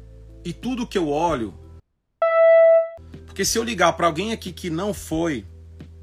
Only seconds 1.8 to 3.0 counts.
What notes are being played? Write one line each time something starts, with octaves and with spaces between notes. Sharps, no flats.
E5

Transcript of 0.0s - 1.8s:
E tudo que eu olho,